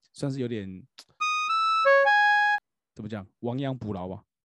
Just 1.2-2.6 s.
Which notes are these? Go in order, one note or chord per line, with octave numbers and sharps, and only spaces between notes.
D#6
E6
C#5
G#5